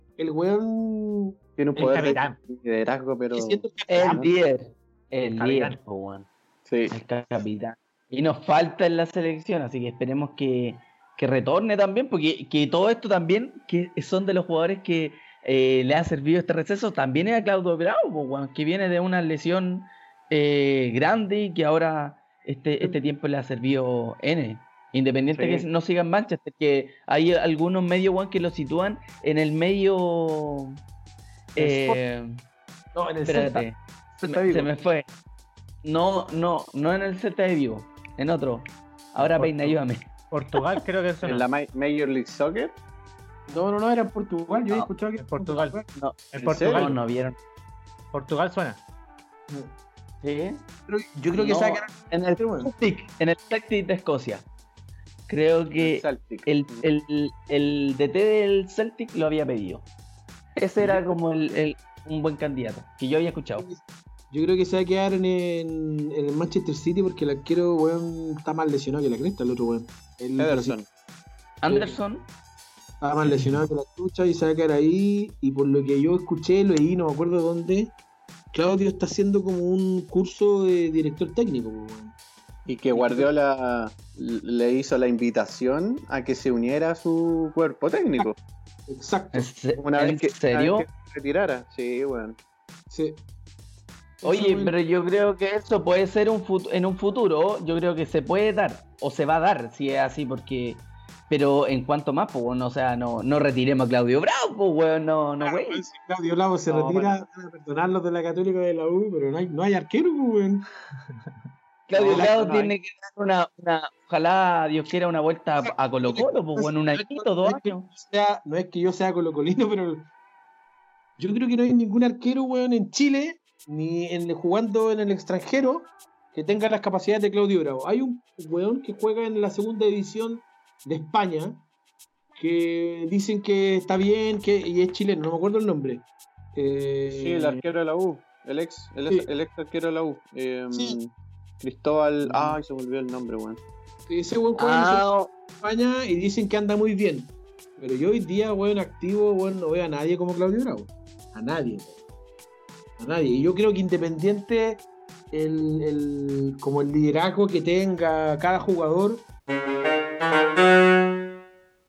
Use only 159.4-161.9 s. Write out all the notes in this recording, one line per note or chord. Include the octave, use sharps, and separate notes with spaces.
C#3
C#3
D#3
E3
D#3
F#3